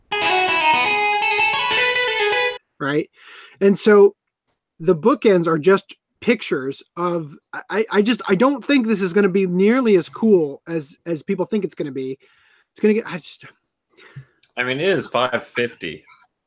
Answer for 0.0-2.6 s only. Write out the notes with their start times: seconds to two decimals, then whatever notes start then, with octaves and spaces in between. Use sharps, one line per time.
0.12 G#4
0.22 E4
0.30 F#4
0.49 E4
0.61 D#4
0.74 B3
0.86 G#4
1.22 A4
1.31 G#4
1.39 A4
1.53 C#5
1.59 B4
1.70 A4
1.77 B4
1.96 B4
2.07 A4
2.19 G#4
2.32 B4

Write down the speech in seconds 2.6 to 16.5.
right? And so the bookends are just pictures of I, I just I don't think this is going to be nearly as cool as as people think it's going to be. It's going to get I just I mean, it is 550.